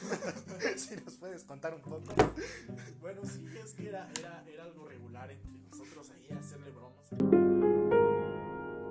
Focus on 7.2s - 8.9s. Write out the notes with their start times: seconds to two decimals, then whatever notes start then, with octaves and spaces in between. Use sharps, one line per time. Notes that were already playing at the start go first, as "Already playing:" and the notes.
Already playing: G#1 G#2 G3 C4
7.32 F4
7.61 G#4
7.91 A#4